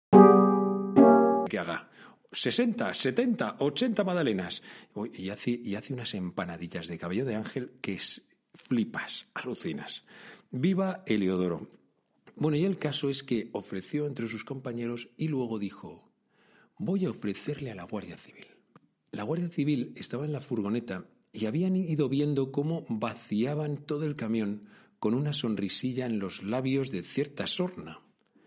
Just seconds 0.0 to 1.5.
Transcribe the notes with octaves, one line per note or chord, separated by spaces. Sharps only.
G3 B3 G4 G#4
A#3 C#4 G4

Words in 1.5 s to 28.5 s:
que haga? 60, 70, 80 magdalenas. Y hace, y hace unas empanadillas de cabello de ángel que es, flipas, alucinas. Viva Eliodoro. Bueno, y el caso es que ofreció entre sus compañeros y luego dijo, voy a ofrecerle a la Guardia Civil. La Guardia Civil estaba en la furgoneta y habían ido viendo cómo vaciaban todo el camión con una sonrisilla en los labios de cierta sorna.